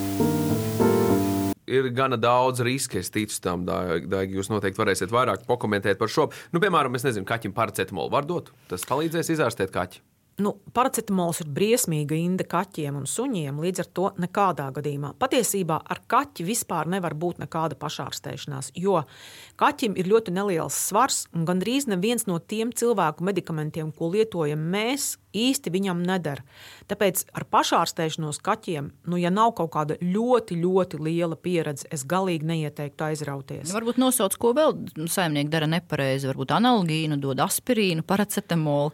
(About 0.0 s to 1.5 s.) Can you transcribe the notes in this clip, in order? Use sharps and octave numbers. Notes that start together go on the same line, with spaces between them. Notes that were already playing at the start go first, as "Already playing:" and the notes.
Already playing: G2
D#3 A#3
A2
G3 A#3 F4 A4
G2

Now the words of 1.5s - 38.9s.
ir gana daudz riska. Es ticu tam, Daigi, jūs noteikti varēsiet vairāk pakomentēt par šo. Nu, piemēram, es nezinu, kaķim paracetamolu var dot. Tas palīdzēs izārstēt kaķi. Nu, Paracetamols ir briesmīga inde kaķiem un suņiem, līdz ar to nekādā gadījumā. Patiesībā ar kaķi vispār nevar būt nekāda pašārstēšanās, jo kaķim ir ļoti neliels svars un gandrīz neviens no tiem cilvēku medikamentiem, ko lietojam mēs, īsti viņam nedara. Tāpēc ar pašārstēšanos kaķiem, nu, ja nav kaut kāda ļoti, ļoti liela pieredze, es galīgi neieteiktu aizrauties. Varbūt nosauc, ko vēl saimnieki dara nepareizi. Varbūt analogīnu, dod aspirīnu, paracetamolu.